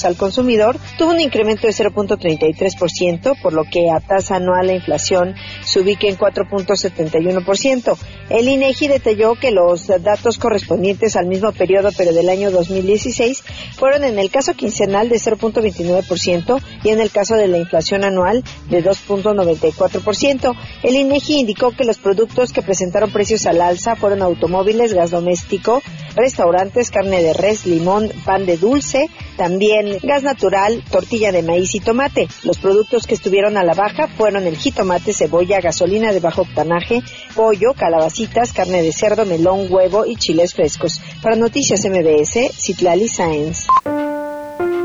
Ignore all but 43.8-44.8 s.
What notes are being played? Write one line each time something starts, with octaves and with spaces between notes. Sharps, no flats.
D4
F4